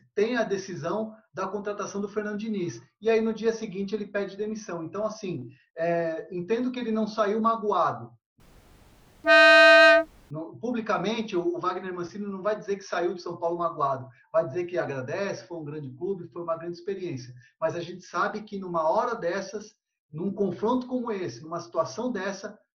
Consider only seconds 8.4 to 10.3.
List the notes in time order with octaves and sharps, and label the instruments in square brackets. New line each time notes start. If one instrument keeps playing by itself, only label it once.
[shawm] D#4 [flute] E5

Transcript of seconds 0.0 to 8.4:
tem a decisão da contratação do Fernando Diniz. E aí no dia seguinte ele pede demissão. Então, assim, é, entendo que ele não saiu magoado,